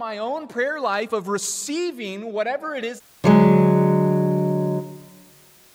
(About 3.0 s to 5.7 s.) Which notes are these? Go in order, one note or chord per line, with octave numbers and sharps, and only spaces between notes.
D3 F#3 G#3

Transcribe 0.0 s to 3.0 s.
my own prayer life, of receiving whatever it is